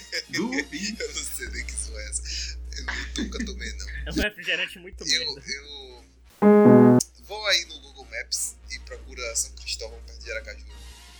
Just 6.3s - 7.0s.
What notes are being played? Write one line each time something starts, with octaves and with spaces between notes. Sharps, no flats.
G#3
B2